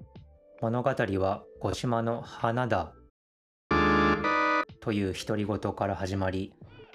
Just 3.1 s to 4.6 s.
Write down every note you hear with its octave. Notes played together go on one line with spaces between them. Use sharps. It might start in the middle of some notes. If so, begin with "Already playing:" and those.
D#2 G#3 D4 F4 A4 D6
D#4 B4 D5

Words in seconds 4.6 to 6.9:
という独り言から始まり